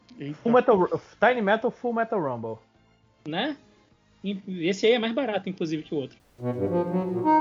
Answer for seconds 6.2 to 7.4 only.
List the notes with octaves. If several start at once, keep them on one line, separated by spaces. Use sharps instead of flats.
B2
G2
F3
F#3
A#2
D#4